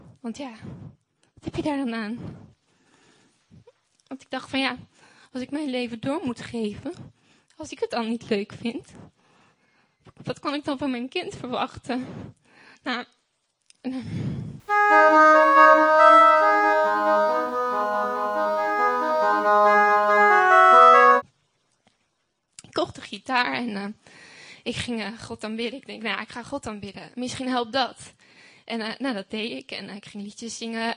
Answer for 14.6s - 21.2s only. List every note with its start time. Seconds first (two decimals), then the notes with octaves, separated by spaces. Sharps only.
14.69 G#4
14.90 D#4
15.12 D#4
15.34 C#5
15.56 D#4
15.77 D#4
15.99 E5
16.19 D#4
16.41 G#4
16.63 D#4
16.84 G#3
17.06 D#4
17.28 B3
17.50 B3
17.71 G#3
17.92 B3
18.14 G#3
18.35 D#4
18.57 G#4
18.78 B3
19.01 D#4
19.21 G#3
19.43 G#3
19.65 G#4
19.86 G#3
20.08 G#4
20.29 F#4
20.50 E5
20.72 B3
20.94 C#5